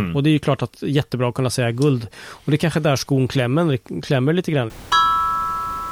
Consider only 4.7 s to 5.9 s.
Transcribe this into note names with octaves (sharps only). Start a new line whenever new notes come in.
B5 C#6 E6 G#6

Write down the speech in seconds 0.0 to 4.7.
Mm. Och det är ju klart att jättebra att kunna säga guld. Och det är kanske där skon klämmer, klämmer lite grann.